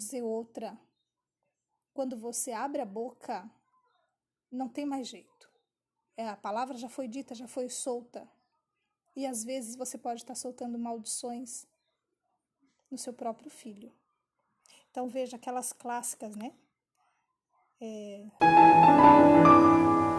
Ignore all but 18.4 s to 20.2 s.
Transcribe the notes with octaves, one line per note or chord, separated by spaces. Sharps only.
E3 G#5
E3 A5
G#5
E3
D4 A5
B5
D4 A5
E3
E3
D6